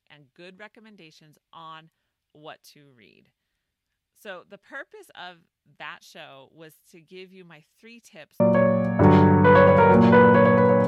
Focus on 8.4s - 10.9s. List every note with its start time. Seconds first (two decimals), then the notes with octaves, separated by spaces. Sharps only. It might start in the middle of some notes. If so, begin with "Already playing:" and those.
Already playing: A#2 F#3 D5
8.54 C#5
8.99 G2 D3 F#3
9.44 B4
9.55 C#5
9.67 C#5
9.78 A#4
9.89 A#2 F#3
10.12 B4
10.35 C#5
10.45 C#5
10.57 B4
10.69 C#5